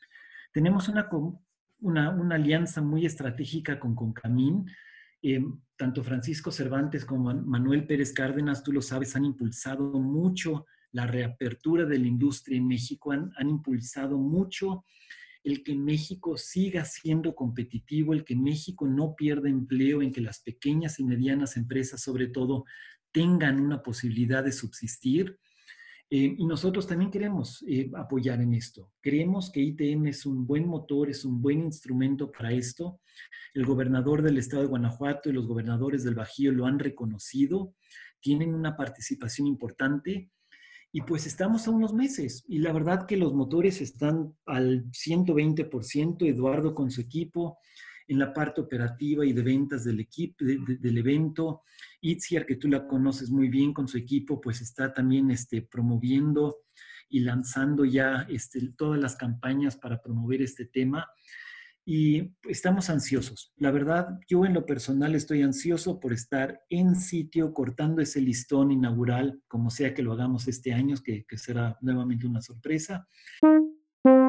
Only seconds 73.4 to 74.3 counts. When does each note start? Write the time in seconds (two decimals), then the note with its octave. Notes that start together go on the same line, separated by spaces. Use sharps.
73.43 D#4
74.05 C4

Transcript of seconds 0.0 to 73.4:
Tenemos una, una, alianza muy estratégica con Concamín. Eh, tanto Francisco Cervantes como Manuel Pérez Cárdenas, tú lo sabes, han impulsado mucho la reapertura de la industria en México, han, impulsado mucho el que México siga siendo competitivo, el que México no pierda empleo, en que las pequeñas y medianas empresas, sobre todo, tengan una posibilidad de subsistir. Eh, y nosotros también queremos eh, apoyar en esto. Creemos que ITM es un buen motor, es un buen instrumento para esto. El gobernador del estado de Guanajuato y los gobernadores del Bajío lo han reconocido, tienen una participación importante y pues estamos a unos meses y la verdad que los motores están al 120%, Eduardo con su equipo, en la parte operativa y de ventas del equipo, del evento. Itziar, que tú la conoces muy bien con su equipo, pues está también este, promoviendo y lanzando ya este, todas las campañas para promover este tema. Y estamos ansiosos. La verdad, yo en lo personal estoy ansioso por estar en sitio cortando ese listón inaugural, como sea que lo hagamos este año, que, que será nuevamente una sorpresa